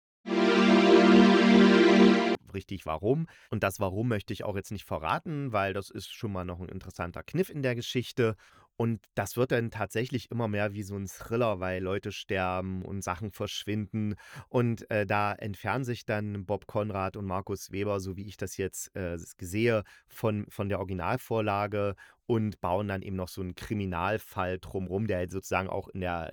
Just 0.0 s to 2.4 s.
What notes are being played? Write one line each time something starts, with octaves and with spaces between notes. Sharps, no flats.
G3 A#3 E4 F4 G4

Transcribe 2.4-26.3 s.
richtig warum. Und das Warum möchte ich auch jetzt nicht verraten, weil das ist schon mal noch ein interessanter Kniff in der Geschichte. Und das wird dann tatsächlich immer mehr wie so ein Thriller, weil Leute sterben und Sachen verschwinden. Und äh, da entfernen sich dann Bob Konrad und Markus Weber, so wie ich das jetzt äh, sehe, von, von der Originalvorlage und bauen dann eben noch so einen Kriminalfall drumherum, der halt sozusagen auch in der,